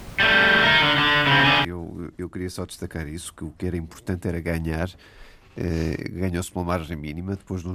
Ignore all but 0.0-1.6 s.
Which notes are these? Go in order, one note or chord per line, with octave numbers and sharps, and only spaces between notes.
G3 A3
D#4 A#4
D3
D3
C#3 C4
D3 G#4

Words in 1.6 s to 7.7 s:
eu, eu queria só destacar isso, que o que era importante era ganhar, ganhou-se pela margem mínima, depois de um